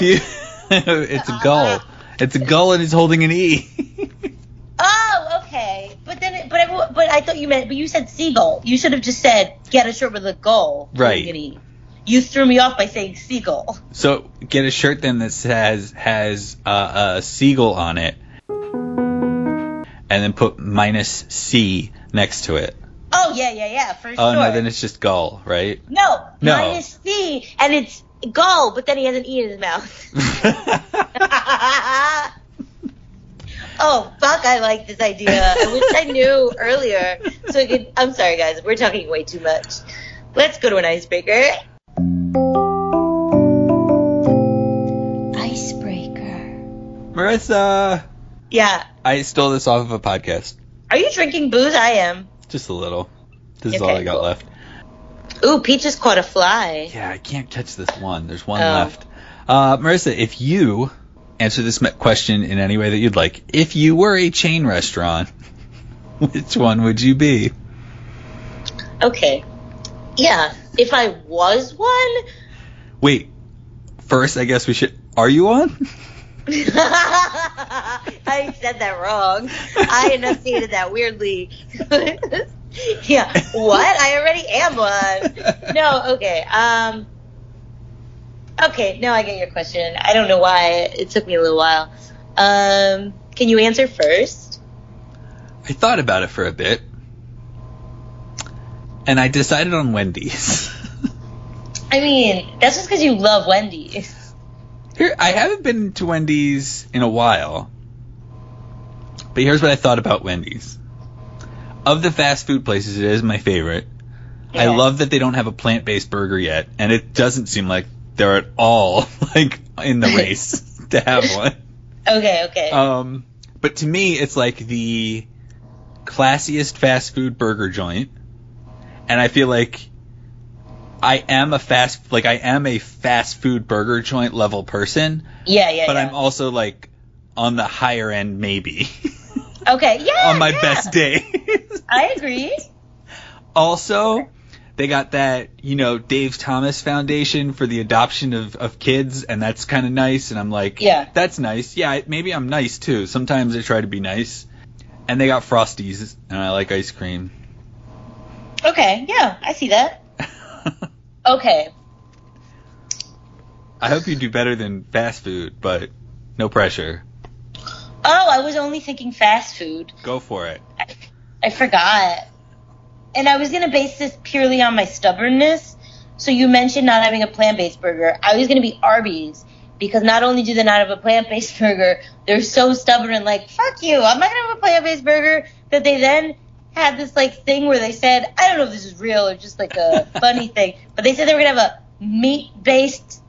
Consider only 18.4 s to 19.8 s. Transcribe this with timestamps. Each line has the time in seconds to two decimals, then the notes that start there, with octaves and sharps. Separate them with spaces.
18.49 G#4
18.74 B3
18.98 B3
19.22 B3
19.46 D#4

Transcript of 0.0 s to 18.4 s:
you, it's a gull. It's a gull, and he's holding an E. Oh, okay. But then, it, but I, but I thought you meant, but you said seagull. You should have just said get a shirt with a gull. Right. Hooligan-y. You threw me off by saying seagull. so get a shirt then that says has uh, a seagull on it,